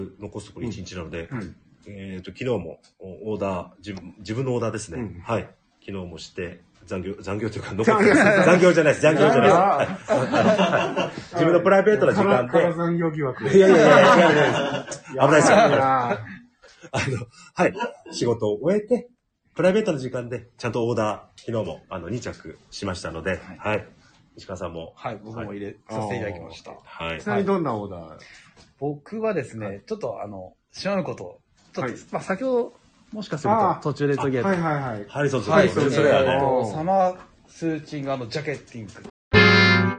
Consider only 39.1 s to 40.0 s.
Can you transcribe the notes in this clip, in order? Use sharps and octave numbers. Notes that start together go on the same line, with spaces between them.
G#2 F#3 G3 B3 C4 F4 G#4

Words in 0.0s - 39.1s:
残すところ1日なので、うん えっ、と、昨日もおオーダー、自分、自分のオーダーですね。うんはい。昨日もして、残業、残業というか、 残ってます残業じゃないです。残業じゃないです。自分のプライベートな時間で。空残業疑惑。いやいやいや、違う違う。危ないですよ。あの、はい。仕事を終えて、プライベートの時間で、ちゃんとオーダー、昨日も、あの、2着しましたので、はい。石川さんも。はい、僕も入れさせていただきました。はいち。なみにどんなオーダー？僕はですね、ちょっとあの、知らぬこと、ちょっと、はいまあ先ほど、もしかすると途中で途切れた。はいはいはい。ハリソンズはい、それそれはね。えーとサマースーチングジャケッティング。